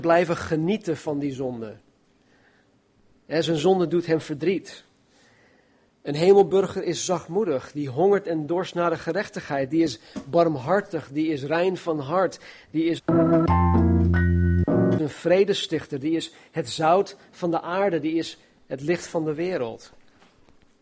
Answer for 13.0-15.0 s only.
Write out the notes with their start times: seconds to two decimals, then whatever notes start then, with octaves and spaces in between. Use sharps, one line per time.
13.09 F#1 E3 C4 E4
13.48 F2 G5 A5 C6
13.74 A#3 E4
14.14 F#6 A#6
14.68 A1 A#2 F#3